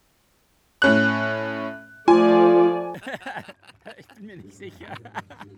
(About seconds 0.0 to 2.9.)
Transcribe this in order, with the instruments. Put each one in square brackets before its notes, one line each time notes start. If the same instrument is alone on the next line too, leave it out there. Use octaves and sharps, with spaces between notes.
[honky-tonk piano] A2 C#4 F#6
[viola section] F3 A3 D5 [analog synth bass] F4 [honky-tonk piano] G#5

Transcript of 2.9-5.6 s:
Ich bin mir nicht sicher.